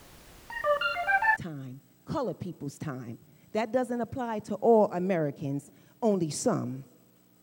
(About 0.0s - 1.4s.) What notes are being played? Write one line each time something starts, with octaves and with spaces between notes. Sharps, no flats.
A#5
D5
F6
F5
G5
A5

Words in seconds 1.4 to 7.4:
time, color people's time. That doesn't apply to all Americans, only some.